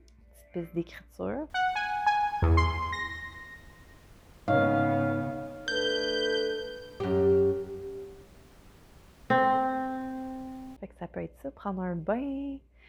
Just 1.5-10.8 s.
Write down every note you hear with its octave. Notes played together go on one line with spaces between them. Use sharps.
F#5
G#5
G#5
E2
C6
A#6
G#2 C#3 B3 D#4 C#5 F5
A3 D4 A4 B4 G6
F#2 G4
C4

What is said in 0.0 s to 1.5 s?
piste d'écriture.